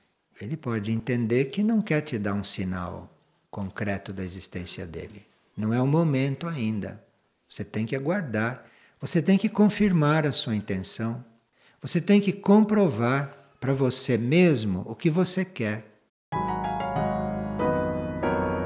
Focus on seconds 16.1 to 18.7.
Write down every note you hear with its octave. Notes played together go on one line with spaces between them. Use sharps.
G#1 G#2 F#3 G#5 B5
F#5 A#5
F5 G#5
C#5 F5
G#1 G#2 F#3 D#5 F#5
F2 D#3 F#3 B3 B4 D#5
F2 D#3 F#3 B3 A#4 C#5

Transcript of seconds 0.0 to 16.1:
ele pode entender que não quer te dar um sinal concreto da existência dele. Não é o momento ainda. Você tem que aguardar. Você tem que confirmar a sua intenção. Você tem que comprovar para você mesmo o que você quer,